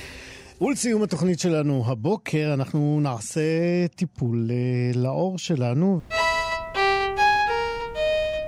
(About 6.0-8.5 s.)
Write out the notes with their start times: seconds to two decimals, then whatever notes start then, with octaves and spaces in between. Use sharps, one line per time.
6.11 E5 B5
6.75 G4
7.17 G#5
7.47 A#4
7.95 D#5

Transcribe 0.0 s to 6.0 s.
ולסיום התוכנית שלנו הבוקר, אנחנו נעשה טיפול אה, לאור שלנו